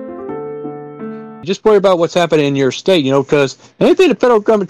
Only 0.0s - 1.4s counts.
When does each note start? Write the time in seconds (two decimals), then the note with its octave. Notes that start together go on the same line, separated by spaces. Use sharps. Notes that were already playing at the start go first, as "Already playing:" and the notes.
Already playing: A3 C4
0.08 F4
0.18 G4
0.28 D3 A4
0.64 D3
0.99 A3